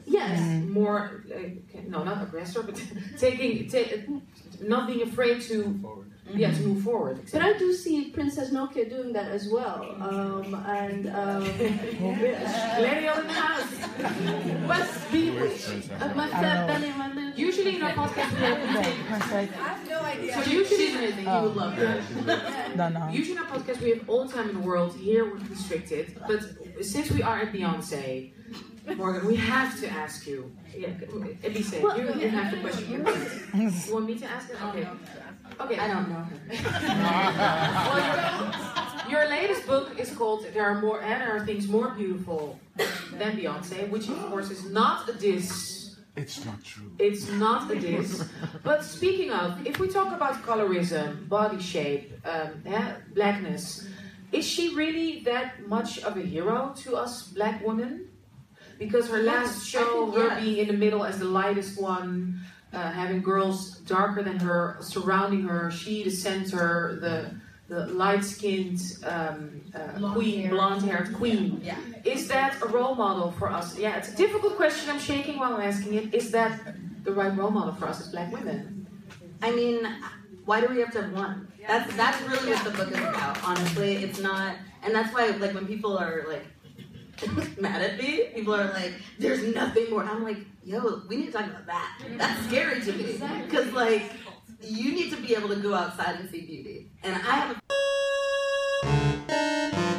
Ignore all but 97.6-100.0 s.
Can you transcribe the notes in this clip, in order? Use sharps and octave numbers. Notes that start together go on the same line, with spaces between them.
C#5
C#2 D3
D4 D#4
G2 F3